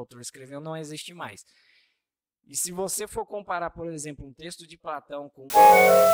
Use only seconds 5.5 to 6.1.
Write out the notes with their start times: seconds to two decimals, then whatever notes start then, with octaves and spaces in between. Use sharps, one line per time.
5.54 G#2 D#3 F#3 G#5
5.71 F#5
5.87 E5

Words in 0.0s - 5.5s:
autor escreveu não existe mais. E se você for comparar, por exemplo, um texto de Platão com